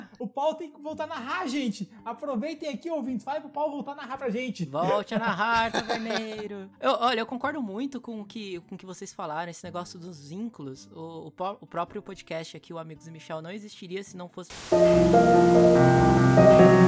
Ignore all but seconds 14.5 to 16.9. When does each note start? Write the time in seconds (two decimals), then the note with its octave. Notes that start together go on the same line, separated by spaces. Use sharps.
14.72 F3 D#5
14.93 C2
15.13 A#3 F5
15.34 F3
15.55 A#3 D#5
15.75 C3
15.97 C2
16.17 C3
16.37 F#3 D#5
16.59 F#3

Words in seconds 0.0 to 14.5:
O Paulo tem que voltar a narrar, gente. Aproveitem aqui, ouvintes, fale pro Paulo voltar a narrar pra gente. Volte a narrar, taverneiro. Eu, olha, eu concordo muito com o que, com o que vocês falaram, esse negócio dos vínculos. O, o, o próprio podcast aqui, o Amigos e Michel, não existiria se não fosse